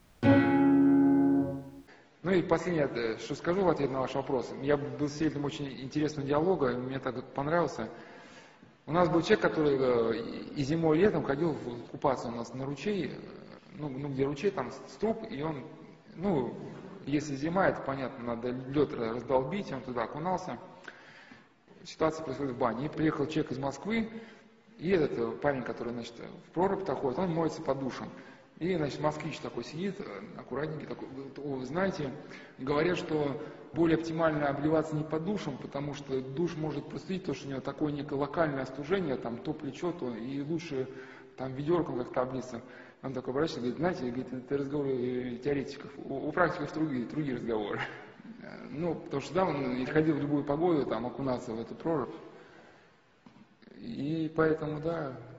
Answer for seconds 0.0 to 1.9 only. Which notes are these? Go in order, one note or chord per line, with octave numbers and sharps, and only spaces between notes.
F2 C#3 C#4